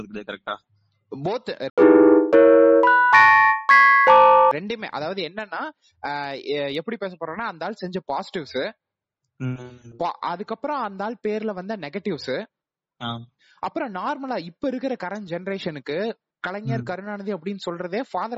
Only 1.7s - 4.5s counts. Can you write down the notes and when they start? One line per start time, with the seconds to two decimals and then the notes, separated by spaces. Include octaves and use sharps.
1.78 D#4 E4 G4 G#4 B4
2.33 E4 A#4 C#5
2.83 B5 F#6
3.13 A5 C#6 A6 A#6 D7
3.69 C#6 G#6 B6 C7
4.07 C5 A5 A#5 D6